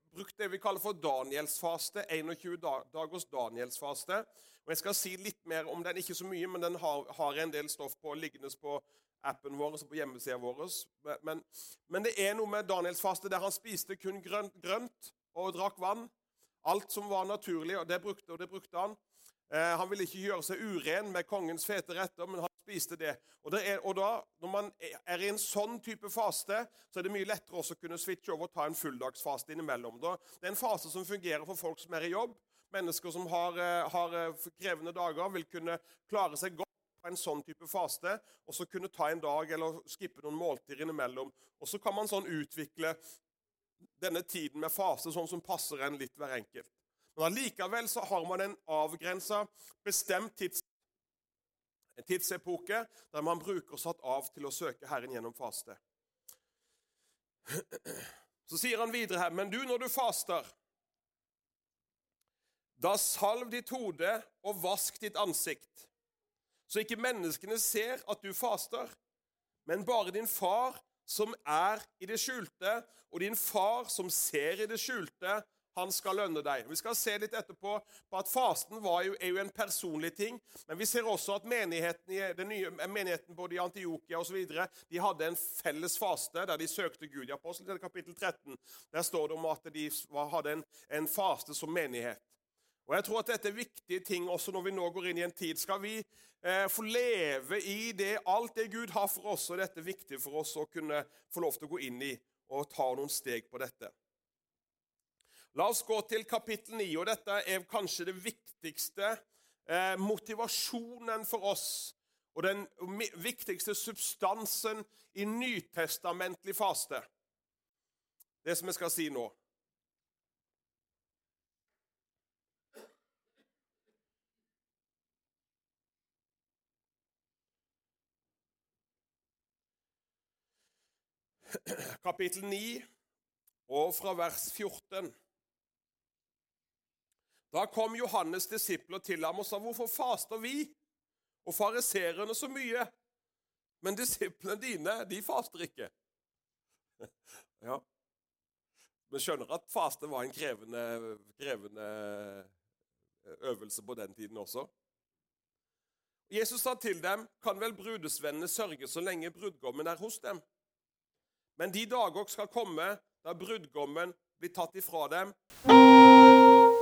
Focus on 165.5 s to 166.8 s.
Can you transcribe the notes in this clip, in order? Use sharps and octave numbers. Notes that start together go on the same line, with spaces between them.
C4 A#4